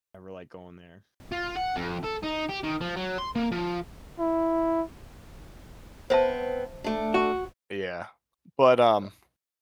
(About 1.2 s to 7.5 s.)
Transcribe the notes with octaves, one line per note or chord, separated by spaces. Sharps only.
F4
F#5
F2
A4
D#4
G4
D#3
F3
F#3
C6
A#3
F3
E4
B3 C4 C5 E5 A5
A3 D4
F#4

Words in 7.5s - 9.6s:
Yeah. But um